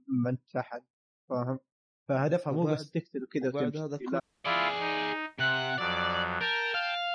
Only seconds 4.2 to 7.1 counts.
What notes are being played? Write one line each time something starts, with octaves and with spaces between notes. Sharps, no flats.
E4 F4 G#4 D5
D#4
C3 F#5 F#6
F2 F#3 D5
A#4 G5 A5
F5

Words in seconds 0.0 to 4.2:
ما أنت أحد. فاهم؟ فهدفها مو بس تقتل وكذا وبعد هذا لا.